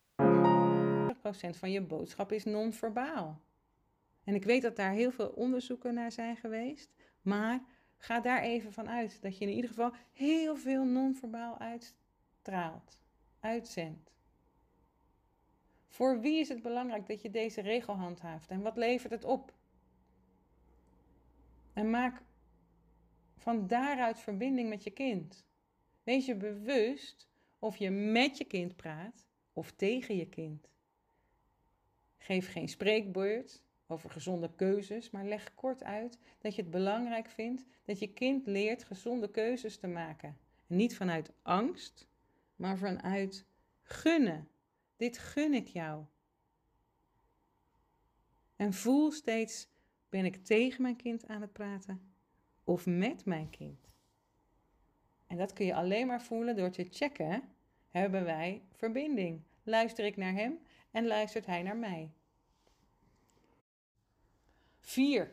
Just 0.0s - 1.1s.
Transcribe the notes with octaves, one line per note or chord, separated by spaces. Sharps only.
C#3 F3 G#3
A#5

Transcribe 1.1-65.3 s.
van je boodschap is non-verbaal. En ik weet dat daar heel veel onderzoeken naar zijn geweest, maar ga daar even van uit dat je in ieder geval heel veel non-verbaal uitstraalt, uitzendt. Voor wie is het belangrijk dat je deze regel handhaaft en wat levert het op? En maak van daaruit verbinding met je kind. Wees je bewust of je met je kind praat of tegen je kind. Geef geen spreekbeurt over gezonde keuzes, maar leg kort uit dat je het belangrijk vindt dat je kind leert gezonde keuzes te maken. niet vanuit angst, maar vanuit gunnen. Dit gun ik jou. En voel steeds: ben ik tegen mijn kind aan het praten of met mijn kind? En dat kun je alleen maar voelen door te checken: hebben wij verbinding? Luister ik naar hem en luistert hij naar mij? 4.